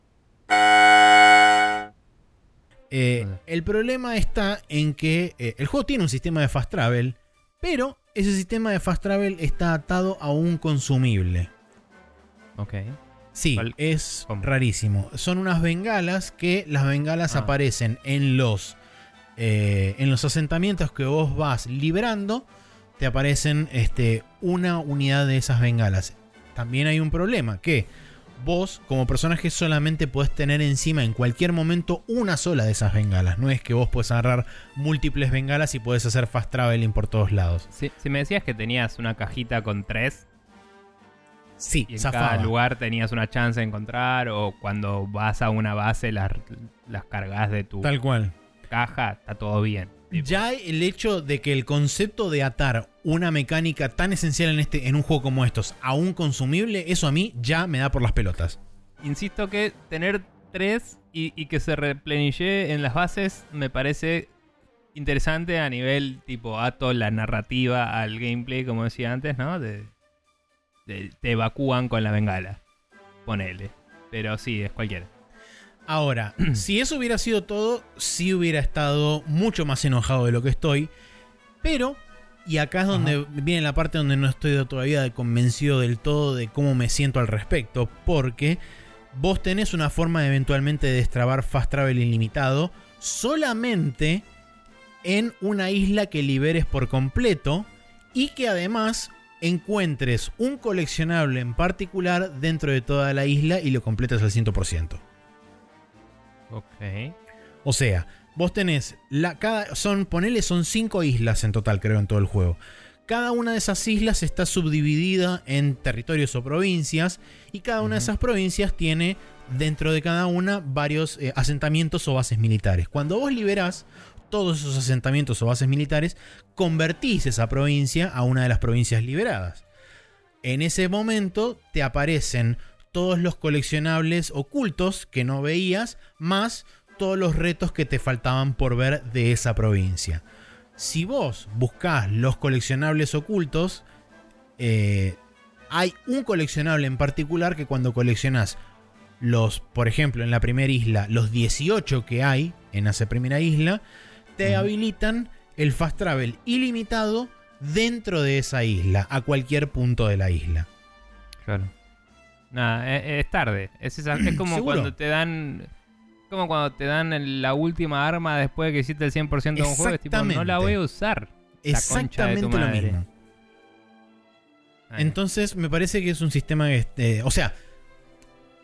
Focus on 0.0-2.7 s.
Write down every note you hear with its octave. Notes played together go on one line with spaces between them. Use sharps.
G#2 F#5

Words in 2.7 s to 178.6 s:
Eh, Ah. el problema está en que eh, el juego tiene un sistema de fast travel, pero ese sistema de fast travel está atado a un consumible. Ok. Sí, ¿Cuál? es ¿Cómo? rarísimo. Son unas bengalas que las bengalas Ah. aparecen en los, eh, en los asentamientos que vos vas liberando. Te aparecen este, una unidad de esas bengalas. También hay un problema que vos como personaje solamente podés tener encima en cualquier momento una sola de esas bengalas. No es que vos podés agarrar múltiples bengalas y podés hacer fast traveling por todos lados. Si, si me decías que tenías una cajita con tres Sí, y en zafaba. cada lugar tenías una chance de encontrar, o cuando vas a una base las, las cargas de tu Tal cual. caja, está todo bien. Tipo, Ya el hecho de que el concepto de atar una mecánica tan esencial en, este, en un juego como estos a un consumible, eso a mí ya me da por las pelotas. Insisto que tener tres y, y que se replenille en las bases me parece interesante a nivel tipo ato la narrativa al gameplay, como decía antes, ¿no? De, de- te evacúan con la bengala. Ponele. Pero sí, es cualquiera. Ahora, si eso hubiera sido todo, sí hubiera estado mucho más enojado de lo que estoy. Pero, y acá es donde viene la parte donde no estoy todavía convencido del todo de cómo me siento al respecto. Porque vos tenés una forma de eventualmente destrabar fast travel ilimitado solamente en una isla que liberes por completo y que además encuentres un coleccionable en particular dentro de toda la isla y lo completas al 100%. Ok. O sea, vos tenés la cada son ponele son cinco islas en total, creo en todo el juego. Cada una de esas islas está subdividida en territorios o provincias y cada una de esas provincias tiene dentro de cada una varios eh, asentamientos o bases militares. Cuando vos liberás todos esos asentamientos o bases militares, convertís esa provincia a una de las provincias liberadas. En ese momento te aparecen todos los coleccionables ocultos que no veías, más todos los retos que te faltaban por ver de esa provincia. Si vos buscás los coleccionables ocultos, eh, hay un coleccionable en particular que cuando coleccionás los, por ejemplo, en la primera isla, los 18 que hay en esa primera isla, te habilitan el fast travel ilimitado dentro de esa isla, a cualquier punto de la isla. Claro. Nada, es, es tarde. Es, esa- es como ¿Seguro? cuando te dan. Como cuando te dan la última arma después de que hiciste el 100% de un juego. Es tipo, no la voy a usar. La concha de Exactamente tu lo mismo. Ay, Entonces me parece que es un sistema que, este, o sea,